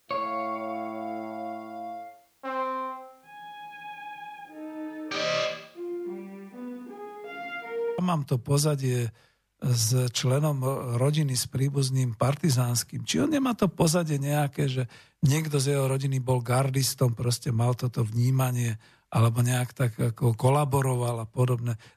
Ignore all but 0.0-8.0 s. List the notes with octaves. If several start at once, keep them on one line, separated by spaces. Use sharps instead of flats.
A2 C#5 F5
C4
G#5
D#4 A4
G4 C5 D5 D#5
F4
G3
B3
G#4
F5
A#4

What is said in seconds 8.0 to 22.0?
mám to pozadie s členom rodiny, s príbuzným partizánskym, či on nemá to pozadie nejaké, že niekto z jeho rodiny bol gardistom, proste mal toto vnímanie, alebo nejak tak ako kolaboroval a podobné.